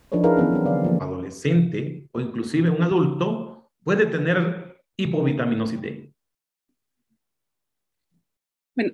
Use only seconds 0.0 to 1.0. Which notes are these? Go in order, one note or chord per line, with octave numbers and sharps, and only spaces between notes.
F3 D4 D#4 A4 B4 C#5
E4 G#4 A#4 B4 F5
E3 B3 C#4
E3 F#3 C4
D3 D5 F5
F3 A#3